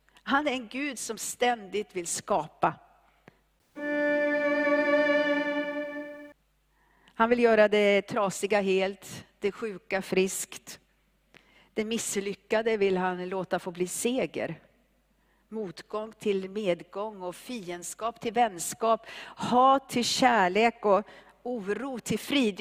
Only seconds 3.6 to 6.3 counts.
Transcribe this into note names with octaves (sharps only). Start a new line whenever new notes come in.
D4 D5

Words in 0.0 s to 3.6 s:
Han är en Gud som ständigt vill skapa.